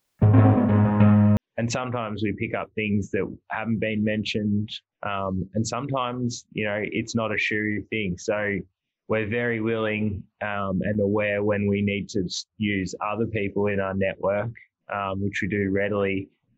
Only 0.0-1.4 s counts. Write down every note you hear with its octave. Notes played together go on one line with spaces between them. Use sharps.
G#2 G#3
C4
G#2
C4
G#2 B3
G#2 G#3
G#2
G#2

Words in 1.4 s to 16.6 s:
And sometimes we pick up things that haven't been mentioned. Um, and sometimes, you know, it's not a shoe thing. So we're very willing um, and aware when we need to use other people in our network, um, which we do readily,